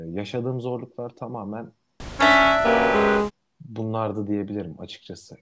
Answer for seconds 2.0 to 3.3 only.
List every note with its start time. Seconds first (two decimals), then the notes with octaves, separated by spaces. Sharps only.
2.20 C#4 D4 E5
2.65 F#2 A#3 G4 B4
2.93 G#3